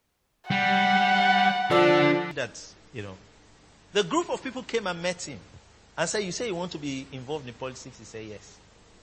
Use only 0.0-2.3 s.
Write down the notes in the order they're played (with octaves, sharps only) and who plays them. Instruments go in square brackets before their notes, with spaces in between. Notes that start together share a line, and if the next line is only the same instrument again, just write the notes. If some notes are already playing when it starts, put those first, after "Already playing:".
[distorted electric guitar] G3 [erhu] F#5
[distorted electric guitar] D3 D4 [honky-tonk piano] F3 D5 E6